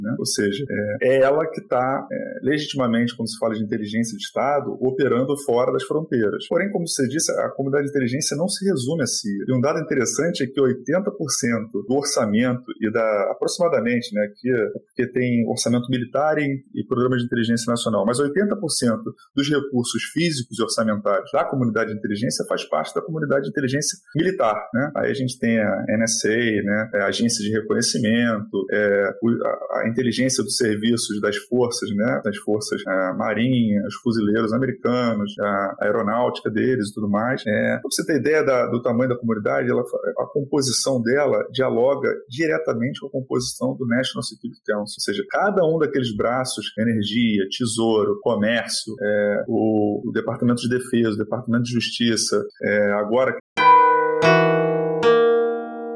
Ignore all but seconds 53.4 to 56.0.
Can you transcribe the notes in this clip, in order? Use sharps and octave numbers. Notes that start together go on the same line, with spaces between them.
D#3 B4 G5
E3 F#4
A#3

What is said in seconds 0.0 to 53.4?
Né? Ou seja, é, é ela que está é, legitimamente, quando se fala de inteligência de Estado, operando fora das fronteiras. Porém, como você disse, a comunidade de inteligência não se resume a CIE. E um dado interessante é que 80% do orçamento e da aproximadamente, né, que, porque tem orçamento militar e, e programas de inteligência nacional nacional, mas 80% dos recursos físicos e orçamentários da comunidade de inteligência faz parte da comunidade de inteligência militar. Né? Aí a gente tem a NSA, né? É a agência de reconhecimento, é, a, inteligência dos serviços das forças, né? das forças a marinha, os fuzileiros americanos, a aeronáutica deles e tudo mais. É, pra você ter ideia da, do tamanho da comunidade, ela, a composição dela dialoga diretamente com a composição do National Security Council, ou seja, cada um daqueles braços, energia, tesouro, Comércio, é, o, o, Departamento de Defesa, o Departamento de Justiça, é, agora que